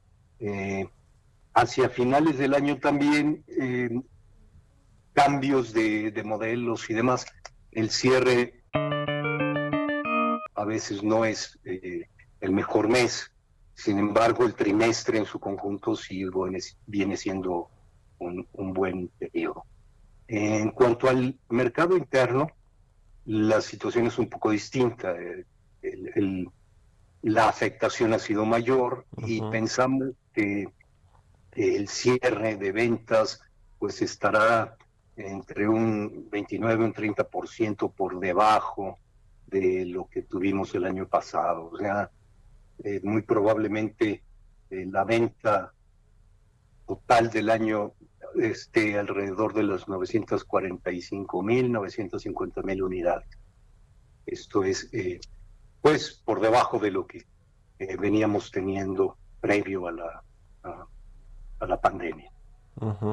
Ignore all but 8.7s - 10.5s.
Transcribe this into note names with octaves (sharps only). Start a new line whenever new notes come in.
D3 D#5
D5
D3 D5
A#4
D4 C5
D5
D4 D#5
D5
A#3 D#5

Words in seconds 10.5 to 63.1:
a veces no es el mejor mes, sin embargo el trimestre en su conjunto sí viene siendo un, buen periodo. En cuanto al mercado interno, la situación es un poco distinta. el la afectación ha sido mayor y pensamos que el cierre de ventas pues estará entre un 29 y un 30% por debajo de lo que tuvimos el año pasado. O sea, eh, muy probablemente eh, la venta total del año este, alrededor de las 945 mil, 950 mil unidades. Esto es, eh, pues, por debajo de lo que eh, veníamos teniendo previo a la, a, la pandemia.